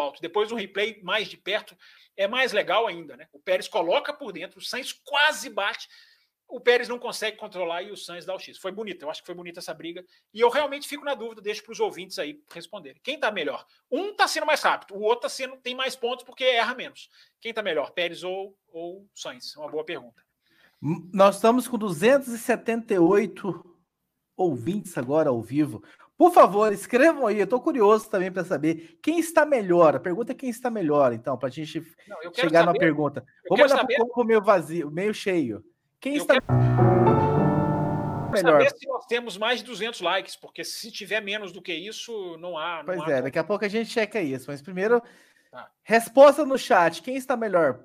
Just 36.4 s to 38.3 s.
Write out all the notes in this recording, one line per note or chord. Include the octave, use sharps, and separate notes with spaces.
B1
A#2 F#3 B3
G1 A4 A5
G2 D#3 G3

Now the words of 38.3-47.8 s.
melhor? saber se nós temos mais de 200 likes, porque se tiver menos do que isso, não há. Não pois há é, daqui a pouco a gente checa isso. Mas primeiro, tá. resposta no chat: quem está melhor,